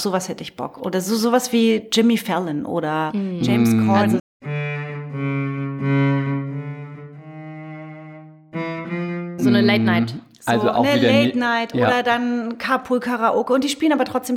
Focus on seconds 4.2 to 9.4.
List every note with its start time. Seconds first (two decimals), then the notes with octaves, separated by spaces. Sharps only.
4.45 D3
5.13 C#3
5.81 C#3
6.49 D3
7.18 D#3
8.54 E3
8.88 F3